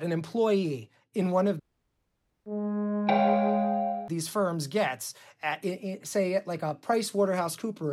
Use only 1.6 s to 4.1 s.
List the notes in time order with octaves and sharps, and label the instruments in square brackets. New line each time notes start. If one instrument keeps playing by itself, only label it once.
[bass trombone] G#3
[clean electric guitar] C#5 F5 G5